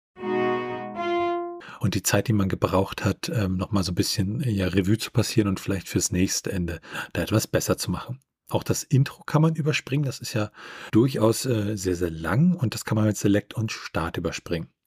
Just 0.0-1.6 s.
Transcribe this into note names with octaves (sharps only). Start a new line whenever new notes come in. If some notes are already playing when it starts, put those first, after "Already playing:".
B2 G#3 D#4 F#4
F4